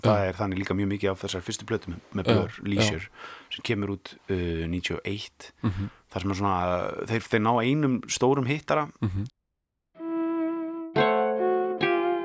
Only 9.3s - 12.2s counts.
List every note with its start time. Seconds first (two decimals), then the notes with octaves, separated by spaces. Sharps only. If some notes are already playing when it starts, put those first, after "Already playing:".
10.00 E4
10.96 A3 C5 C#5 F#5
11.39 F#4
11.81 F4 G4 G#5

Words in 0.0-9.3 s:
það er þannig líka mjög mikið af þessar fyrstu plötum með Blur, Leisure sem kemur út uh, 91 Mhm. þar sem er svona, þeir, þeir ná einum stórum hittara Mhm.